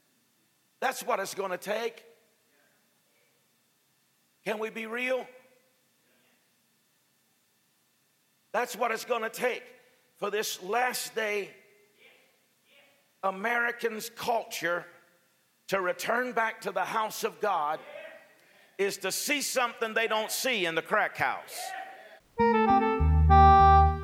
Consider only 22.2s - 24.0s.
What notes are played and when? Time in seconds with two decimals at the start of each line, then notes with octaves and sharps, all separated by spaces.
22.39 A3 A#4
22.53 A4
22.67 C4 G4
22.80 A4
23.00 D#2
23.30 A#3 G4
23.60 D#2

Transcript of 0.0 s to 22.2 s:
That's what it's going to take. Can we be real? That's what it's going to take for this last day Americans' culture to return back to the house of God is to see something they don't see in the crack house.